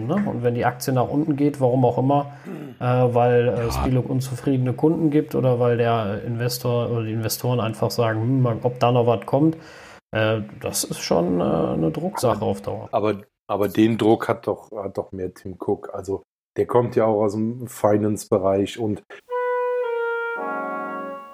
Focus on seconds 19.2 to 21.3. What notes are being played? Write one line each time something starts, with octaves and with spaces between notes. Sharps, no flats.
B4
A#4
G#2 F#3 A#3 C#4
C#5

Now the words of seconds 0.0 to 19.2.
Ne? Und wenn die Aktie nach unten geht, warum auch immer, äh, weil äh, ja. es viele unzufriedene Kunden gibt oder weil der Investor oder die Investoren einfach sagen, hm, ob da noch was kommt, Äh, das ist schon äh, eine Drucksache auf Dauer. Aber, aber den Druck hat doch, hat doch mehr Tim Cook. Also der kommt ja auch aus dem Finance-Bereich und